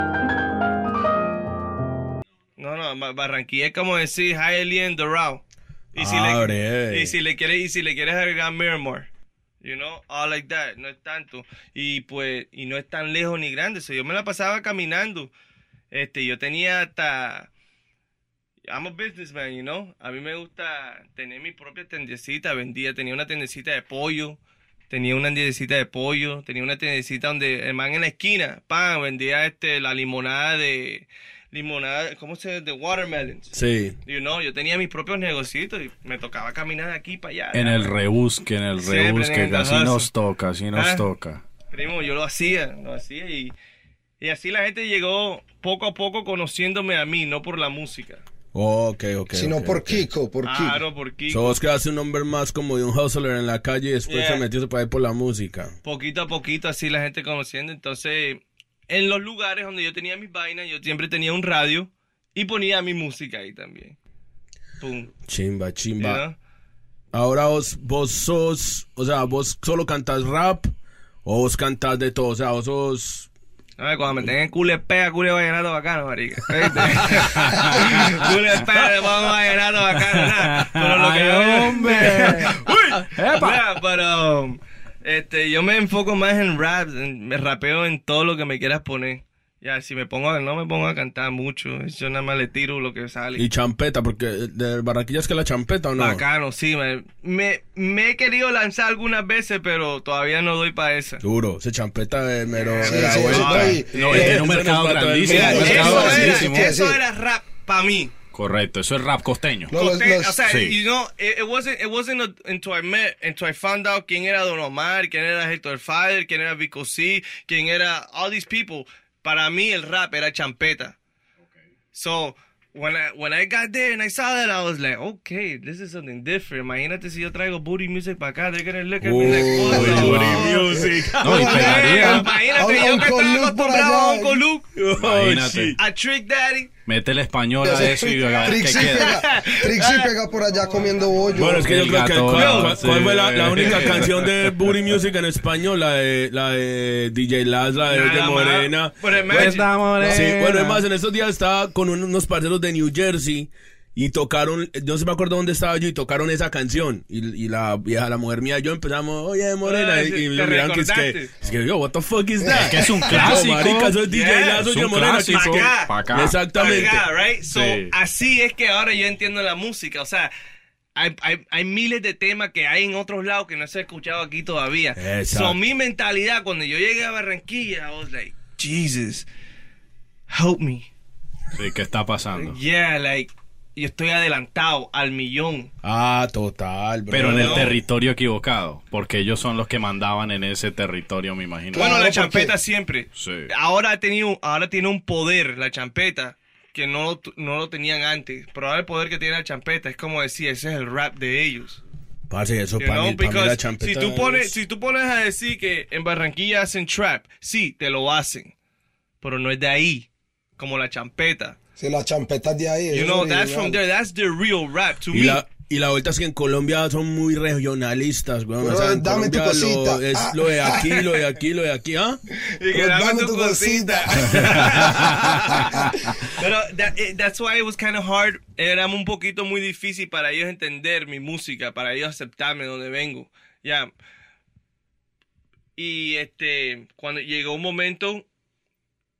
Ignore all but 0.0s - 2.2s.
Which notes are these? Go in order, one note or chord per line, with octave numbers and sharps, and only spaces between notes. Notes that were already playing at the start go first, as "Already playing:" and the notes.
Already playing: F2 D#3 G#3 G5 F6 G6
G5 G6
C4
G#6
G5 G6
G#3
F5 F6
A#3 D#6
D6
D#5 D#6
F3
F2
C3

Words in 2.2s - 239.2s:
No, no, Ba- Barranquilla es como decir Hialeah Doral. Y si, Ah, le, bre. y si le quieres, y si le quieres agregar Miramar. You know, all like that, no es tanto. Y pues, y no es tan lejos ni grande. So, yo me la pasaba caminando. Este, yo tenía hasta I'm a businessman, you know. A mí me gusta tener mi propia tendecita. Vendía, tenía una tendecita de pollo. Tenía una tiendecita de pollo. Tenía una tiendecita donde el en la esquina, pan, vendía este la limonada de limonada, ¿cómo se dice? De watermelons. Sí. You know, yo tenía mis propios negocios y me tocaba caminar de aquí para allá. En el rebusque, en el Siempre rebusque, en que el así nos toca, así nos Ah. toca. Primo, yo lo hacía, lo hacía y, y así la gente llegó poco a poco conociéndome a mí, no por la música. Ok, ok. Sino por. Kiko, por Kiko. Claro, por Kiko. So, vos quedaste un hombre más como de un hustler en la calle y después Yeah. se metió para ir por la música. poquito a poquito así la gente conociendo. Entonces, en los lugares donde yo tenía mis vainas, yo siempre tenía un radio y ponía mi música ahí también. Pum. Chimba, chimba. Ahora vos, vos sos, o sea, vos solo cantas rap o vos cantas de todo, o sea, vos sos... A ver, cuando me tengan cule pega, cule vallenato bacano, marica. Cule pega, le pongo vallenato bacano, nada. Pero lo que Ay, yo... hombre. ¡Uy! Epa. Nada, pero... Este, yo me enfoco más en rap, en- me rapeo en todo lo que me quieras poner. Ya, si me pongo, a- no me pongo a cantar mucho, yo nada más le tiro lo que sale. Y champeta, porque de Barranquilla es que la champeta o no. Bacano, sí, me, me, me he querido lanzar algunas veces, pero todavía no doy para esa. Duro, ese champeta de mero Sí. No, y Eh, tiene un eso mercado no grandísimo, un mercado eso, era, grandísimo. eso era rap para mí. Correcto, eso es rap costeño. No, los- Coste- los- o sea, sí. you know, it, it wasn't, it wasn't a- until I met, until I found out quién era Don Omar, quién era Héctor Fader, quién era Vico C, quién era all these people. Para mí el rap era champeta. So, when I, when I got there and I saw that, I was like, okay, this is something different. Imagínate si yo traigo booty music para acá, they're gonna look at me like, what the booty music. No, y pegaría. Imagínate Un- yo un que Uncle estaba acostumbrado a. Uncle Luke, Imagínate. a Trick Daddy. Mete el español a eso y a ver qué Trixie queda. pega, Trixie pega por allá comiendo bollo. Bueno, es que yo creo que ¿cuál, no, cuál- sí. cuál fue la, la única canción de Booty Music en español? La de, la de DJ Laz, la de. Morena. Morena. Sí, bueno, es más, en estos días estaba con un- unos parceros de New Jersey y tocaron, no se me acuerdo dónde estaba yo y tocaron esa canción. Y, y la vieja, la mujer mía y yo empezamos, oye, Morena. Ah, y, y me miran que es que, es que yo, what the fuck is that? Es que es un Yo, clásico. marica, soy DJ Yeah, Laz, es un Morena. que es clásico. que- acá. Pa' acá. Exactamente. Acá, right? So, Sí. Así es que ahora yo entiendo la música. O sea, hay, hay, hay miles de temas que hay en otros lados que no se ha escuchado aquí todavía. Exacto. So, mi mentalidad, cuando yo llegué a Barranquilla, I was like, Jesus, help me. Sí, ¿qué está pasando? Yeah, like, yo estoy adelantado al millón. Ah, total, bro. Pero en el territorio equivocado, porque ellos son los que mandaban en ese territorio, me imagino. Bueno, la porque- champeta siempre. Sí. Ahora, ha tenido, ahora tiene un poder la champeta que no, no lo tenían antes. Pero ahora el poder que tiene la champeta es como decir, ese es el rap de ellos. Parce, eso para know, mí, pa' mí la champeta si tú pones es- si tú pones a decir que en Barranquilla hacen trap, sí, te lo hacen, pero no es de ahí, como la champeta. Si la champeta de ahí. You know, that's from there. That's the real rap to Y me. la, y la vuelta es que en Colombia son muy regionalistas, weón. Bro, o sea, en dame tu Colombia lo, cosita. es Ah. lo de aquí, lo de aquí, lo de aquí, ¿ah? Y que dame dame tu tu cosita. cosita. Pero that- eh, that's why it was kind of hard. Era un poquito muy difícil para ellos entender mi música, para ellos aceptarme donde vengo. Ya. Y este, cuando llegó un momento